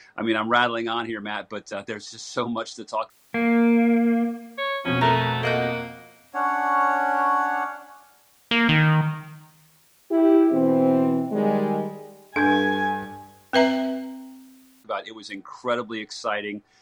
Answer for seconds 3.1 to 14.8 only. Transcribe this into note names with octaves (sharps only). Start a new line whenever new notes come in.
A#3
C#5
F2 B2 C#4
A3 A#4 B4
A#3 D#5 F#5 G6
C#4 D4 C#5 F#5
A#3
D#3
E4 G4
B2 E3 C4
D#3 G3 G#3
G2 D4 A4 G#5 G6 G#6
C4 B4 E5 A#5